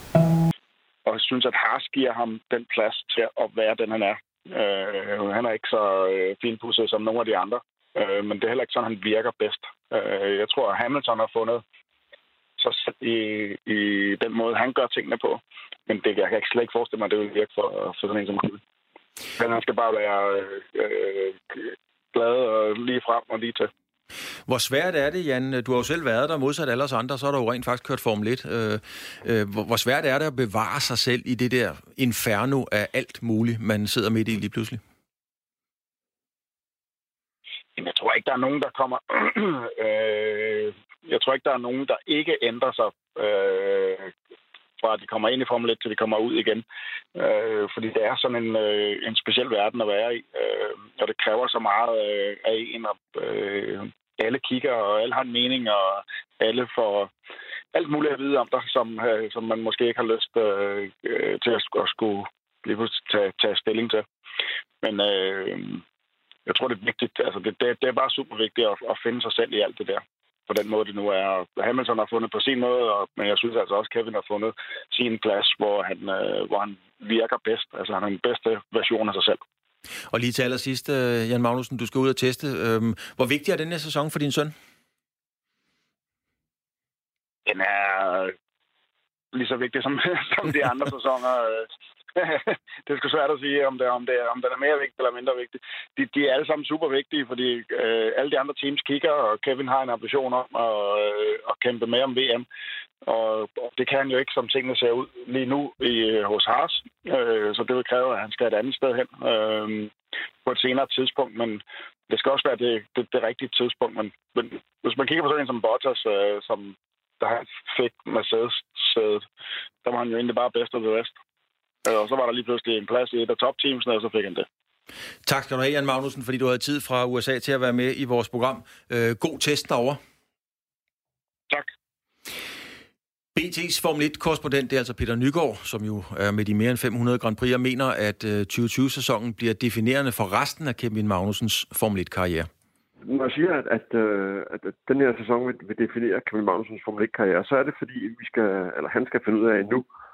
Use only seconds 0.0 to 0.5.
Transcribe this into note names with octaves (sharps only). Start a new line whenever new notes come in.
E3 E5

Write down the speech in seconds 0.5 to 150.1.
Og jeg synes, at Haas giver ham den plads til at være den, han er. Øh, han er ikke så øh, finpudset som nogle af de andre. Øh, men det er heller ikke sådan, han virker bedst. Øh, jeg tror, at Hamilton har fundet sig selv i, i den måde, han gør tingene på. Men det, jeg kan ikke slet ikke forestille mig, at det vil virke for, for sådan en som Kevin. Men han skal bare være øh, øh, glad og lige frem og lige til. Hvor svært er det, Jan? Du har jo selv været der, modsat alle os andre, så har du jo rent faktisk kørt Formel 1. Øh, øh, hvor svært er det at bevare sig selv i det der inferno af alt muligt, man sidder midt i lige pludselig? Jeg tror ikke, der er nogen, der kommer... øh, jeg tror ikke, der er nogen, der ikke ændrer sig øh, fra at de kommer ind i Formel 1, til de kommer ud igen. Øh, fordi det er sådan en, øh, en speciel verden at være i, øh, og det kræver så meget øh, af en, og øh, alle kigger, og alle har en mening, og alle får alt muligt at vide om dig, som, øh, som man måske ikke har lyst øh, øh til at, at skulle lige tage, tage stilling til. Men øh, jeg tror, det er vigtigt. Altså, det, det, det er bare super vigtigt at, at finde sig selv i alt det der. På den måde, det nu er. Hamilton har fundet på sin måde, og, men jeg synes altså også, at Kevin har fundet sin plads, hvor han, øh, hvor han virker bedst. Altså, han er den bedste version af sig selv. Og lige til allersidst, øh, Jan Magnussen, du skal ud og teste. Øhm, hvor vigtig er den her sæson for din søn? Den er lige så vigtig som, som de andre sæsoner. det er sgu svært at sige, om, det, om, det, om den er mere vigtig eller mindre vigtig. De, de er alle sammen super vigtige, fordi øh, alle de andre teams kigger, og Kevin har en ambition om at, øh, at kæmpe med om VM. Og, og det kan han jo ikke, som tingene ser ud lige nu i, øh, hos Haas. Øh, så det vil kræve, at han skal et andet sted hen øh, på et senere tidspunkt. Men det skal også være det, det, det rigtige tidspunkt. Men, men hvis man kigger på sådan en som Bottas, øh, som der han fik Mercedes-sædet, der var han jo egentlig bare bedst af det rest. Øh, og så var der lige pludselig en plads i et af topteamsene, og så fik han det. Tak skal du have, Jan Magnussen, fordi du havde tid fra USA til at være med i vores program. Øh, god test derovre. Tak. BT's Formel 1-korrespondent, det er altså Peter Nygaard, som jo er med de mere end 500 Grand Prix, og mener, at 2020-sæsonen bliver definerende for resten af Kevin Magnusens Formel 1-karriere. Når jeg siger, at, at, at, at den her sæson vil, vil definere Kevin Magnusens Formel 1-karriere, så er det fordi, vi skal, eller han skal finde ud af nu,